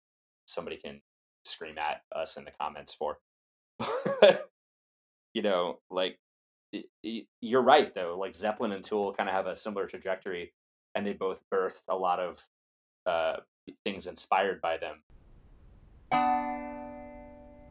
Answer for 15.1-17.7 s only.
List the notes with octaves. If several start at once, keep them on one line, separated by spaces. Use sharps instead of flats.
B3 D4 F#5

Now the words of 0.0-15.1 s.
somebody can scream at us in the comments for. you know, like you're right though. Like Zeppelin and Tool kind of have a similar trajectory, and they both birthed a lot of uh, things inspired by them.